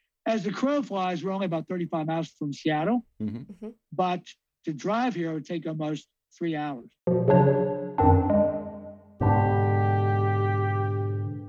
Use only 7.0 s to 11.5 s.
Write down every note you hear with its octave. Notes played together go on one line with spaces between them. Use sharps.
B2 F3
C#3 F#3 D4 C#5
F#2 D#3 C4 D4
G#3
G#2 B2 D3 G4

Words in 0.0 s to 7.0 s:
as the crow flies, we're only about 35 miles from Seattle. Mm-hmm. mm-hmm. But to drive here would take almost three hours.